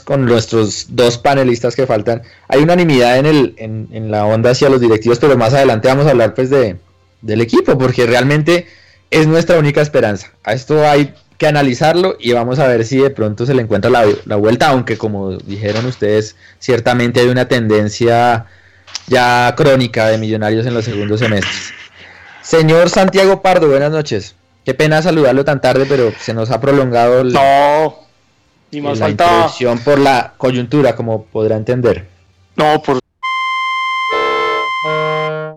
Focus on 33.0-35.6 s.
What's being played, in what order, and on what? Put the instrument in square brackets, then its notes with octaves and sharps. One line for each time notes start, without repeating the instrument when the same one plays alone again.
[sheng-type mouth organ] C6
[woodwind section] C#2 A4
D#3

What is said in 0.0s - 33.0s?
con nuestros dos panelistas que faltan, hay unanimidad en, el, en, la onda hacia los directivos, pero más adelante vamos a hablar pues de, del equipo, porque realmente es nuestra única esperanza. A esto hay que analizarlo y vamos a ver si de pronto se le encuentra la, la vuelta, aunque como dijeron ustedes, ciertamente hay una tendencia ya crónica de millonarios en los segundos semestres. Señor Santiago Pardo, buenas noches. Qué pena saludarlo tan tarde, pero se nos ha prolongado el, no, ni más la faltaba. introducción por la coyuntura, como podrá entender. No, por